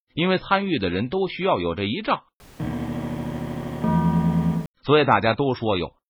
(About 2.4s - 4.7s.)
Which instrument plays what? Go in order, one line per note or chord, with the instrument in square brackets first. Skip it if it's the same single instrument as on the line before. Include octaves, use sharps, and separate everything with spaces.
[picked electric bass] D#2 B2 D#3
[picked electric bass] E2 F3 [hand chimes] A3